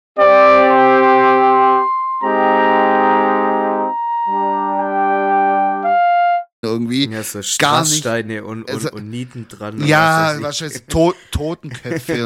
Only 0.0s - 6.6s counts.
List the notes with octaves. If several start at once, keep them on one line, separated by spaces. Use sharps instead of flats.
C4 G4 D5
C6
G#3 C4 D#4 G4 A#5
A#5
G3 D4 G4
G5
F5